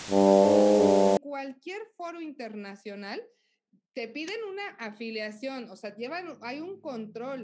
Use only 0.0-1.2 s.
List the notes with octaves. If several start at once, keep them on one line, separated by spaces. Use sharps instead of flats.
G2
G#2
G2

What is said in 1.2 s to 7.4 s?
cualquier foro internacional, te piden una afiliación, o sea, llevan, hay un control.